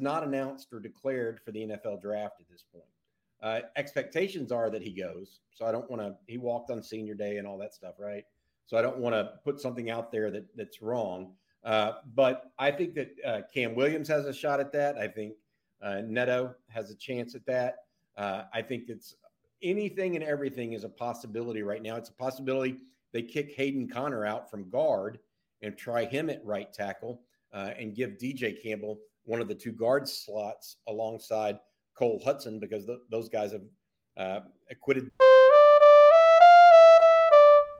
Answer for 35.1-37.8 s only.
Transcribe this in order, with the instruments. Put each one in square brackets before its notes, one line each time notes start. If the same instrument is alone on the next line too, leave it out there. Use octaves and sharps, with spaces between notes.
[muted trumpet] C5
D5
D5
E5
F5
E5
E5
D5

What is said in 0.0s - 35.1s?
not announced or declared for the NFL draft at this point. Uh, expectations are that he goes. So I don't want to, he walked on senior day and all that stuff, right? So I don't want to put something out there that that's wrong. Uh, but I think that uh, Cam Williams has a shot at that. I think uh, Neto has a chance at that. Uh, I think it's anything and everything is a possibility right now. It's a possibility they kick Hayden Conner out from guard and try him at right tackle uh, and give DJ Campbell one of the two guard slots alongside Cole Hudson because th- those guys have uh, acquitted